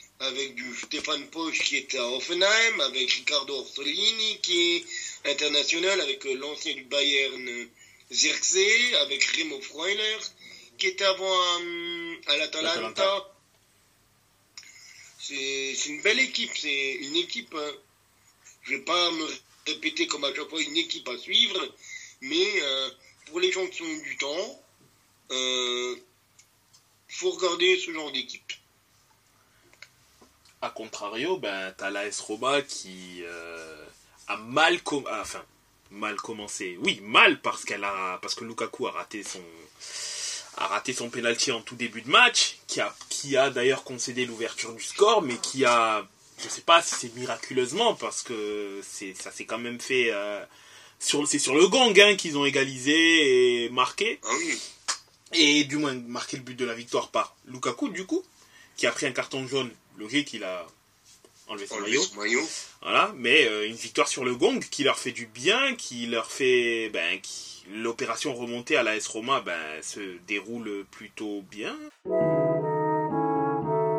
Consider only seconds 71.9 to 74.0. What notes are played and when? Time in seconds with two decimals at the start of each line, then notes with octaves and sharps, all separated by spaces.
72.05 F#3 E4 G#4 B4 E5
72.21 D#3
72.31 C#3
72.57 D#4 A4 D#5
73.10 D#3 C#4 E4 A4
73.36 C#3
73.62 D#3 D#4 F#4 A4 E5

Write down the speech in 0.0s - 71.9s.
avec du Stéphane Poch qui est à Offenheim, avec Riccardo Orsolini qui est international, avec l'ancien du Bayern Zirkzee, avec Remo Freuler qui était avant à, à l'Atalanta c'est une belle équipe. C'est une équipe, hein. je ne vais pas me répéter comme à chaque fois une équipe à suivre, mais euh, pour les gens qui ont du temps, il euh, faut regarder ce genre d'équipe. A contrario, ben, tu as l'AS Roma qui euh, a mal, enfin, mal commencé. Oui, mal parce, qu'elle a, parce que Lukaku a raté son, a raté son penalty en tout début de match, qui a, qui a d'ailleurs concédé l'ouverture du score, mais qui a, je sais pas si c'est miraculeusement, parce que c'est, ça s'est quand même fait, euh, sur, c'est sur le gang hein, qu'ils ont égalisé et marqué. Ah et du moins marqué le but de la victoire par Lukaku, du coup, qui a pris un carton jaune, logique, il a enlevé son maillot. Voilà, mais euh, une victoire sur le gong qui leur fait du bien, qui leur fait, ben, qui, l'opération remontée à l'AS Roma ben, se déroule plutôt bien.